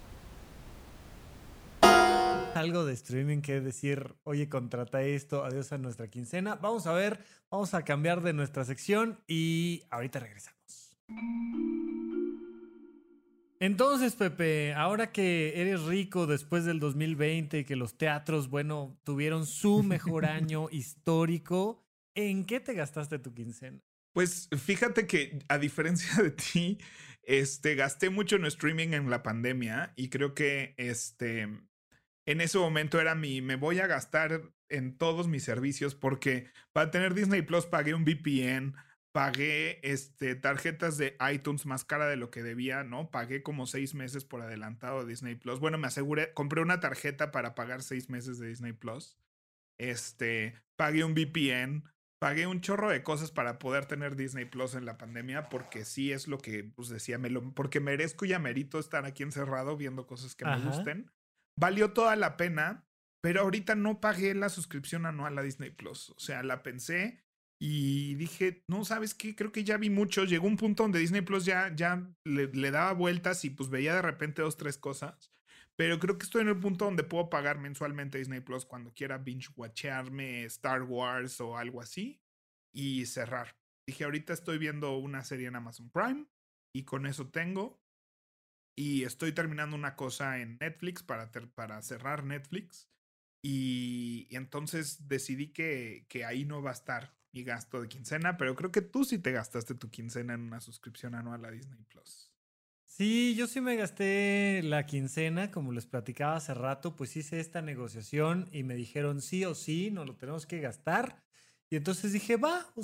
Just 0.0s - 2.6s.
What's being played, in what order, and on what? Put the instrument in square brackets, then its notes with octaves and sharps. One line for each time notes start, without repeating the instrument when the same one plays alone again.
[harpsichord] F4 F#4 A#4 [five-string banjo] G#4 B4 F5